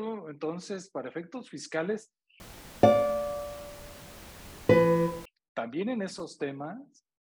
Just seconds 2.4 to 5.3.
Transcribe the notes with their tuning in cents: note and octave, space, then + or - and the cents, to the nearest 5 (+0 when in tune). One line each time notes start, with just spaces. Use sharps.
D5 -15 F5 +40
E3 +45 B4 +15